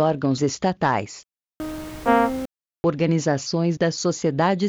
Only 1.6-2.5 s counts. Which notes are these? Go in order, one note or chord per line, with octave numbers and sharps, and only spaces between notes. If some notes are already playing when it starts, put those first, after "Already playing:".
Already playing: D#4
A#3 C4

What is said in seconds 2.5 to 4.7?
Organizações da Sociedade